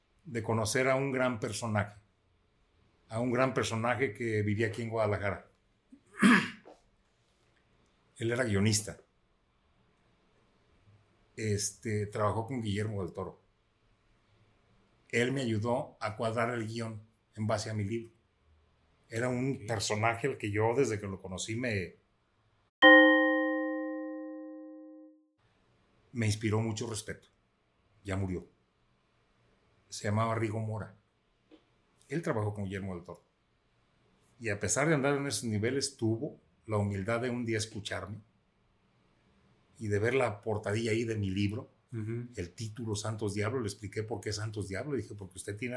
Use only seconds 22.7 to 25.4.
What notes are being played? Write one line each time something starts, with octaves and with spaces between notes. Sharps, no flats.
D#4 C5 G5 C6 A#6 G7